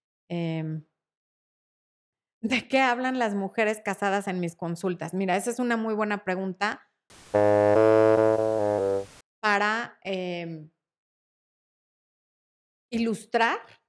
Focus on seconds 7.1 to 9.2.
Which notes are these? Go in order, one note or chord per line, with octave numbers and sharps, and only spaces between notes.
G#2
A2
A2
A2
G#2
G2